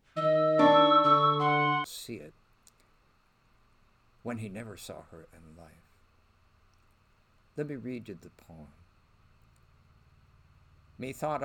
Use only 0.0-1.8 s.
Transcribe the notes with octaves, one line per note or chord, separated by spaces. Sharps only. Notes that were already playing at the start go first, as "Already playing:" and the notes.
D#3 D#5 E6
D4 C#6
D3 C#6
F#5 C6